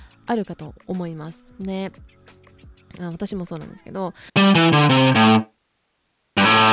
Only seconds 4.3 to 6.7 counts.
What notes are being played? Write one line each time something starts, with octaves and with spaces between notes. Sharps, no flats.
G3
E3
D3
C3
A2
G2
A2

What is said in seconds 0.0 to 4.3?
あるかと思いますね。あ私もそうなんですけど